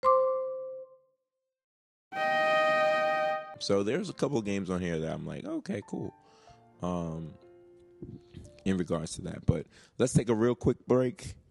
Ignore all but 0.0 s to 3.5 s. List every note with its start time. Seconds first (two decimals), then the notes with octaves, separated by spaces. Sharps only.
0.03 C5 C6 D6
2.14 D#5 G5